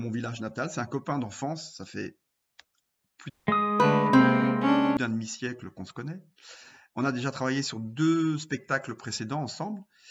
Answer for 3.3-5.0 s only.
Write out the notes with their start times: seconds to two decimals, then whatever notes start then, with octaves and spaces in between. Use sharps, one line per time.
3.48 G#3 D#6
3.80 D3 A3 B4
4.13 C3 A#3 C4
4.62 C#4 D4